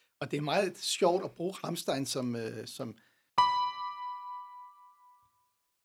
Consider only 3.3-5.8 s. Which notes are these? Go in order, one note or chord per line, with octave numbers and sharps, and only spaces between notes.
B5 D6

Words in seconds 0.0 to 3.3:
Og det er meget sjovt at bruge Ramstein som, øh, som